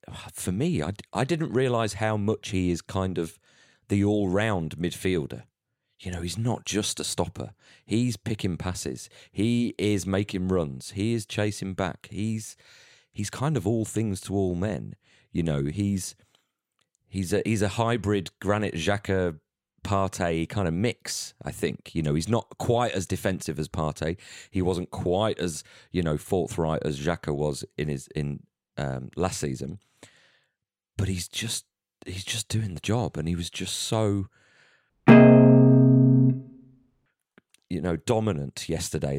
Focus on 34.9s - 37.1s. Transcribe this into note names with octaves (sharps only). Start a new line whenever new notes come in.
C3 A#3 G#4 C5 D#5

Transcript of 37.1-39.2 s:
you know dominant yesterday.